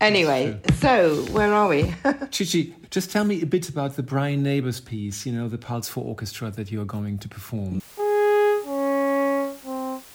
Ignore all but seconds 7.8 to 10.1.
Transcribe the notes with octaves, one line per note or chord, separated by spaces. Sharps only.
G#4
C#4
C4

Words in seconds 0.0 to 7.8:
Anyway, so where are we? Chichi, just tell me a bit about the Brian Neighbours piece, you know, the Pulse for Orchestra that you're going to perform.